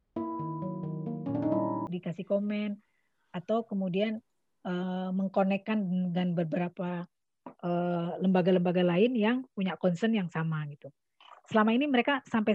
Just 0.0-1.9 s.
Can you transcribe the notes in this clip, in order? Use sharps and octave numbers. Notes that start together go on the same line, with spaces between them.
A#3 E4
D#3
F#3
D#3
A#3
A#2 C#4
D4
D#4
G3 E4